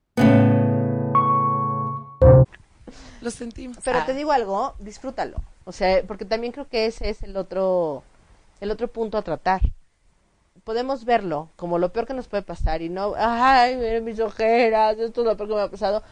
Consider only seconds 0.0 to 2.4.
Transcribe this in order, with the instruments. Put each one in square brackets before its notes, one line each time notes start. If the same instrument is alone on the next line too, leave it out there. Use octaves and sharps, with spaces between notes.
[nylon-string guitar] A2 C#3 B3
[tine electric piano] C#6
[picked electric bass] D1 A#1 C3 [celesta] C5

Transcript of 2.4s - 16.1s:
Lo sentimos. Pero Ah, te digo algo, disfrútalo. O sea, porque también creo que ese es el otro, el otro punto a tratar. Podemos verlo como lo peor que nos puede pasar y no, ay, miren mis ojeras, esto es lo peor que me ha pasado.